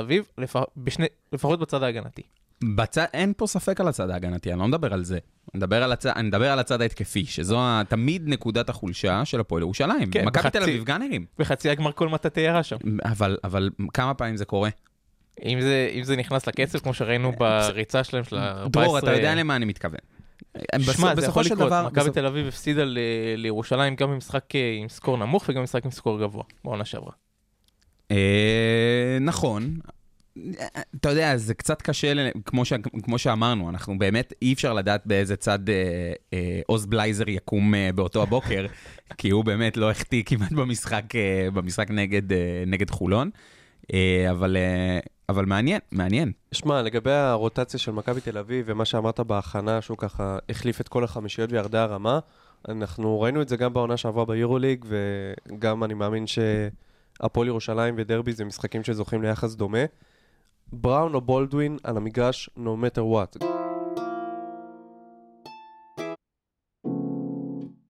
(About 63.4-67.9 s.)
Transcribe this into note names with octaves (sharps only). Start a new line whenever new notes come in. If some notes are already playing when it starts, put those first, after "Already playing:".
F3 E4
A#3
A5
E3 G#4 E5 D6
C#3 F3 A3 B3 C4